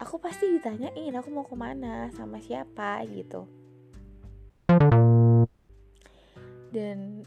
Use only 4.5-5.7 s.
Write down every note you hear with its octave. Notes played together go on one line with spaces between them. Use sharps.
F3
D3
A#2